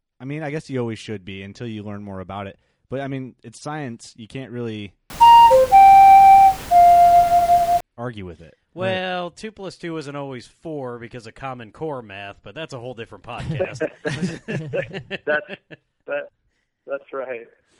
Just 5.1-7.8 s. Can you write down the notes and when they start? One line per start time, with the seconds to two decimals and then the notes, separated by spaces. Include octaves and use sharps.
5.21 A#5
5.50 C5
5.72 G5
6.71 F5